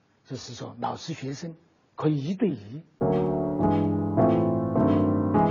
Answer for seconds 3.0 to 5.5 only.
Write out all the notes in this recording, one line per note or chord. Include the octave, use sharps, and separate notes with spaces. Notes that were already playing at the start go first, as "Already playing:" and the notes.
D2 D3 F#3 A#3 C#4
G2 E3 G#3
A2 E3 A3 C4 F4
G2 D#3 F#3 A3 C4
E3 G#3